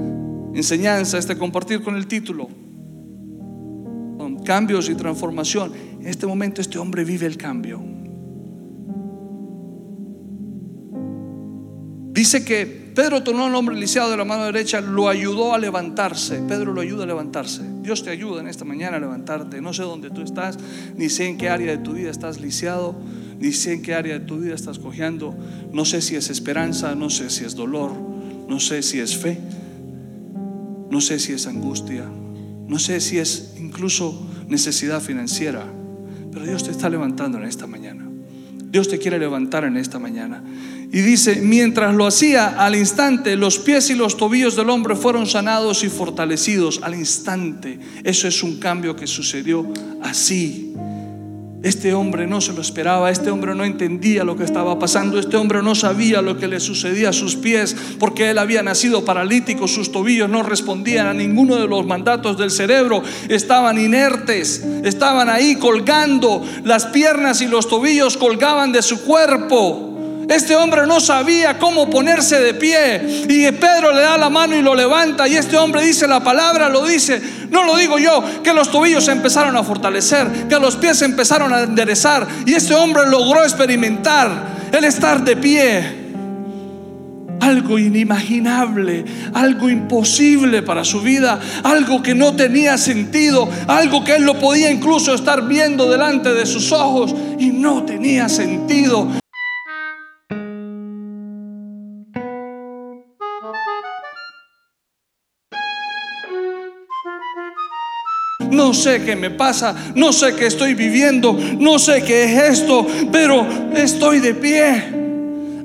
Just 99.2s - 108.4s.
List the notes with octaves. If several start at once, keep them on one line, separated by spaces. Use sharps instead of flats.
B5
D#4
G#3
B3
G#4
A3
A5
G#4
F#5
D5
F6
G#5
F#4
C6
F4
B5
F4
D#6
A#5
E6